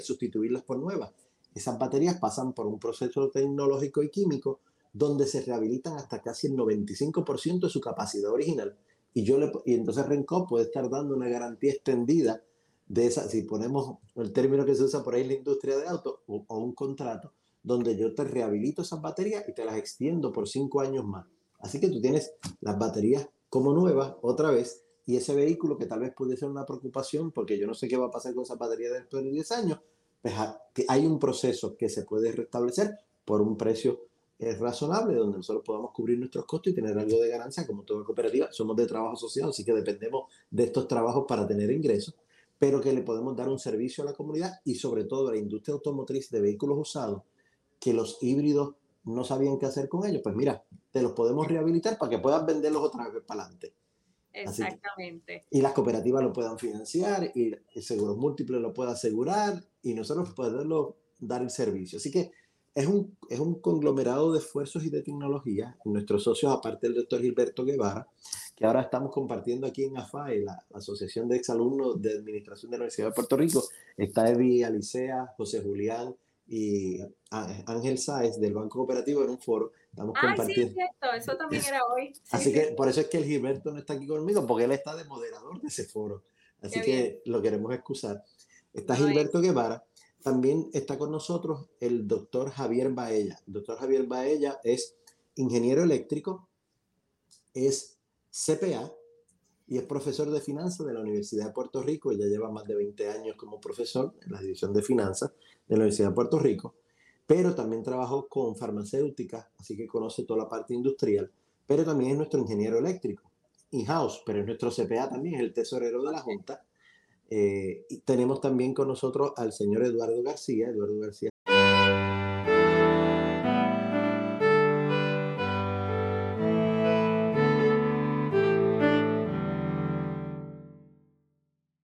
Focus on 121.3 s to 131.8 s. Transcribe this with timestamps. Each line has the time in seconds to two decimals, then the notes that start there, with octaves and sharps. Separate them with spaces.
121.48 G2 G3 D4 B4
122.46 E2 E3 G3 D4 A4
123.43 A2 G3 B3 E4
123.92 D4
124.40 D3 G3 D4 A4
124.90 B4
125.38 G2 G3 B3 B4
125.87 A4
126.36 A2 E3 A3 E4
126.85 B4
127.34 D2 D3 B3 A4
128.31 A2 E3 A3 G4
128.80 D4
129.29 E2 D3 G3